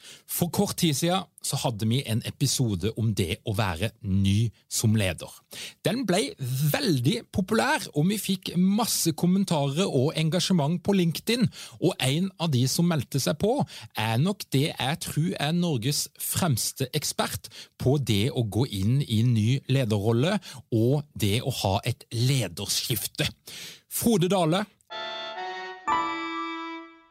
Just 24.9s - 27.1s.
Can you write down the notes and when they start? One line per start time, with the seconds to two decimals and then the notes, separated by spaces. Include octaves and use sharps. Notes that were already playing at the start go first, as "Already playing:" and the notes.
24.92 E5 F5 A5
25.37 F#4 F#5 A#5
25.88 E4 A5 B5 D6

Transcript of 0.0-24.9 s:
For kort tid siden så hadde vi en episode om det å være ny som leder. Den ble veldig populær, og vi fikk masse kommentarer og engasjement på LinkedIn. Og en av de som meldte seg på, er nok det jeg tror er Norges fremste ekspert på det å gå inn i ny lederrolle og det å ha et lederskifte. Frode Dale,